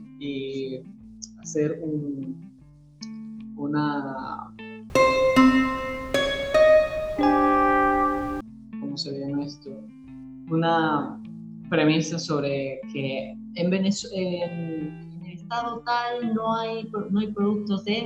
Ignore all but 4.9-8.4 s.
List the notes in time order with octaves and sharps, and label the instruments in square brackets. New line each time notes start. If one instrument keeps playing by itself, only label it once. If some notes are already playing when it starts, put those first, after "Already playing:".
[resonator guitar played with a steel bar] C5
C4
C#5
D#5
[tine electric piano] D4 C5 G#5 [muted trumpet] G4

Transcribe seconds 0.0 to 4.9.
y hacer un, una,